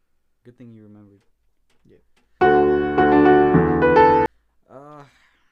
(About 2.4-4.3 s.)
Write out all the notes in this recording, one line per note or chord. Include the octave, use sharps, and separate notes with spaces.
D2 D3 F#4
D2 D3 F#4
D4
F#4
E2 D3
B4
A4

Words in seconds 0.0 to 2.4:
Good thing you remembered. Yeah.